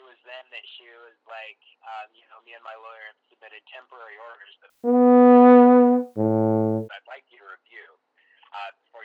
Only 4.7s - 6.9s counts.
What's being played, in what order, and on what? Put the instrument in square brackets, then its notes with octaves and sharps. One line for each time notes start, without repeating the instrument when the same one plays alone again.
[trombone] B3
A2